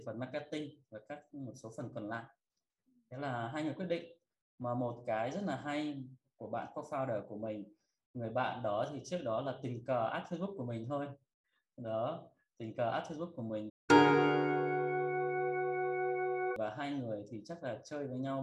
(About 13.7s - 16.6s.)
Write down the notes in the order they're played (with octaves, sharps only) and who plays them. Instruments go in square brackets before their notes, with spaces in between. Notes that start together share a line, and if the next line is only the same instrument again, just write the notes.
[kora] D3 G#4 [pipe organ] F#4 B4 F#5 [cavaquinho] A#4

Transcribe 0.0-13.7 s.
phần marketing và các một số phần còn lại. Thế là hai người quyết định. Mà một cái rất là hay của bạn co-founder của mình. Người bạn đó thì trước đó là tình cờ add Facebook của mình thôi. Đó tình cờ add Facebook của mình